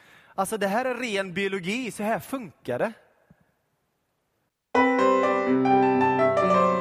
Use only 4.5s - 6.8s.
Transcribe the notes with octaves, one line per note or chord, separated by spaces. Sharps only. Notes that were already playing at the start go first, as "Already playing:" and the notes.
C4 B4
G3 C5
G3 D5
C3
G5
G3
A5
C3
A5
G2 E5
D5
F#3
D5
C5